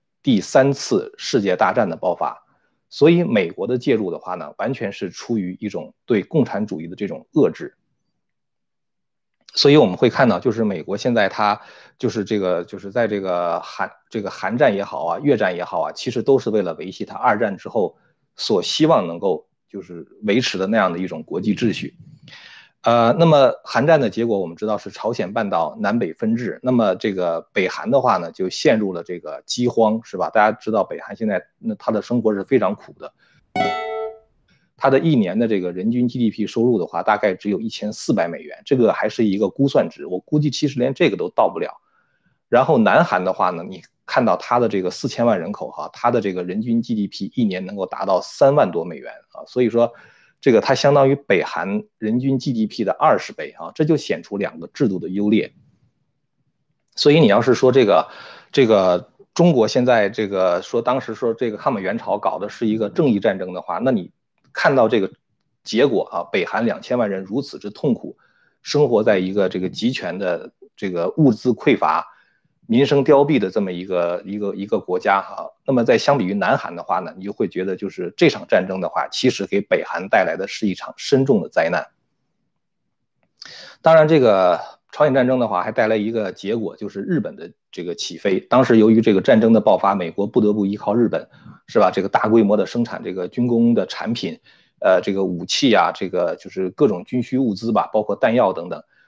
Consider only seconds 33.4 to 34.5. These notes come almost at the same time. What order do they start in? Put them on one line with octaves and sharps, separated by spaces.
F#5 E5 A4